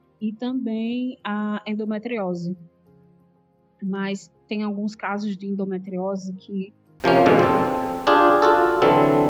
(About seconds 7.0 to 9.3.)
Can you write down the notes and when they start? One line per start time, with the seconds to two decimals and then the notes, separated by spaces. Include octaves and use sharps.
7.04 C3 F3 A#3 C#4
7.26 F2 G#2 B2 D3 F3
7.39 C4 A4
8.07 D4 F4 G4 G#4
8.42 F4 F#4 A4
8.82 D3 E3 F#3 C4 A4